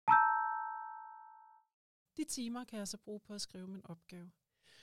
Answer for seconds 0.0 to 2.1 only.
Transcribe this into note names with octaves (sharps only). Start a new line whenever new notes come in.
A5 A#5 E6 G6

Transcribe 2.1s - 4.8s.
De timer kan jeg så bruge på at skrive min opgave.